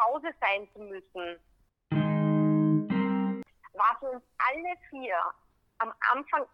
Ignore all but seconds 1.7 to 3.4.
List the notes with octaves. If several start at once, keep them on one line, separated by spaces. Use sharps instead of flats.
D#3 G#3 D#4
G3 C4 A#4